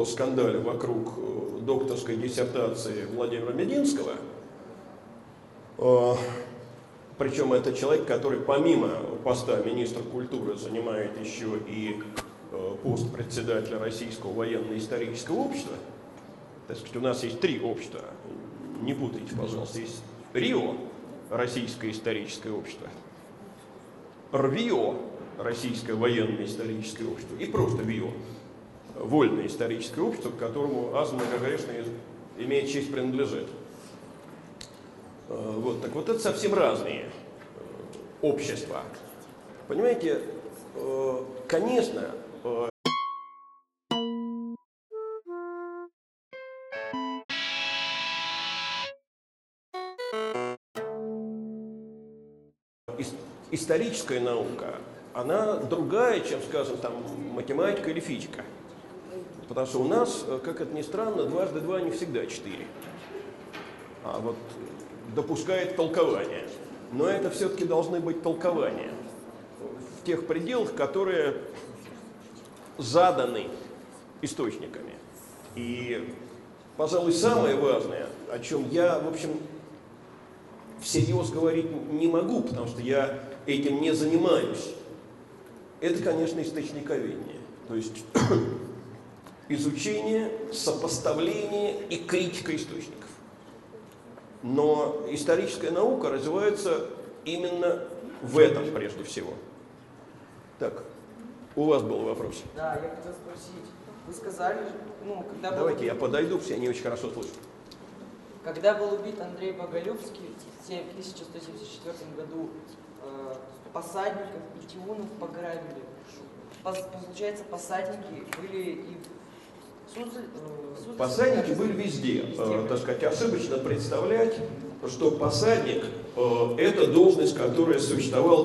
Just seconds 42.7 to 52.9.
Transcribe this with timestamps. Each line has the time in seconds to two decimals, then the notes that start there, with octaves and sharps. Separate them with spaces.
42.85 C6 C#6
43.91 A#3 B5
44.91 A4
45.26 F4
46.33 C5
46.72 A4 C#5 E5 G5
46.93 C4 B5
47.30 C#4 E4
49.74 F#4
49.99 B4
50.12 A3
50.34 B2
50.75 D2 A3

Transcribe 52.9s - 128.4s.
историческая наука, она другая, чем, скажем, там, математика или физика. Потому что у нас, как это ни странно, дважды два не всегда четыре. А вот допускает толкование. Но это все-таки должны быть толкования в тех пределах, которые заданы источниками. И, пожалуй, самое важное, о чем я, в общем, всерьез говорить не могу, потому что я этим не занимаюсь, это, конечно, источниковедение. То есть изучение, сопоставление и критика источников. Но историческая наука развивается именно в этом прежде всего. Так, у вас был вопрос. Да, я хотел спросить. Вы сказали, ну, когда Давайте был... я подойду, все не очень хорошо слышат. Когда был убит Андрей Боголюбский в 1174 году, э, посадников и тиунов пограбили. Пос, получается, посадники были и в Суздаль, э, Суздаль, Посадники даже- были везде. Э, так сказать, ошибочно представлять, что посадник э, это должность, которая существовала